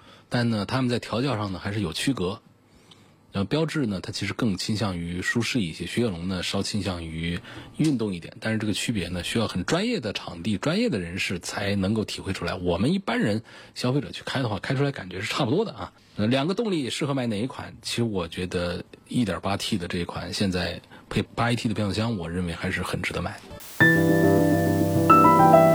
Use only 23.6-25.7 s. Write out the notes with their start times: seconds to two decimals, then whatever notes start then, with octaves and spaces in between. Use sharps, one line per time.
23.80 E3 A6
23.95 G2
24.09 G2
24.23 G2
24.38 G2
24.52 G2
24.66 G2
24.81 G2
24.95 E3
25.10 G2 E6
25.24 G2 B5
25.38 E3 G5
25.53 E5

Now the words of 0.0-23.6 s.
但呢，他们在调教上呢还是有区隔。然后标致呢，它其实更倾向于舒适一些，雪铁龙呢稍倾向于运动一点。但是这个区别呢，需要很专业的场地、专业的人士才能够体会出来。我们一般人消费者去开的话，开出来感觉是差不多的啊。呃，两个动力适合买哪一款？其实我觉得 1.8T 的这一款现在配 8AT 的变速箱，我认为还是很值得买。